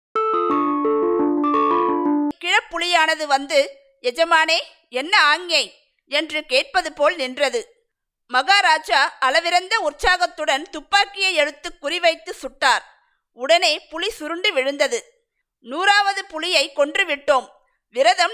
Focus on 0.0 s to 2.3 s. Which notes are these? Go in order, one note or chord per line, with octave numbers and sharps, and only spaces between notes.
A4 E6
F4 D#6
D4 C#6
D4
A4
F4
D4
D4
D6
A4 C#6
F4 B5
D4
D4